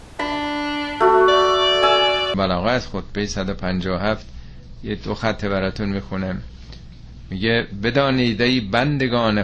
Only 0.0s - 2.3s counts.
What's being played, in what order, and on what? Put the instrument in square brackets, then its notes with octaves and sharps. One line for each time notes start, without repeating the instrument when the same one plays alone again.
[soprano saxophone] D4 [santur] B5
[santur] A3 F#4
[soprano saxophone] D5
[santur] G#5 E6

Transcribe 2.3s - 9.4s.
بلاغه از خطبه 157 یه دو خط براتون می‌خونم. میگه بدانید ای بندگان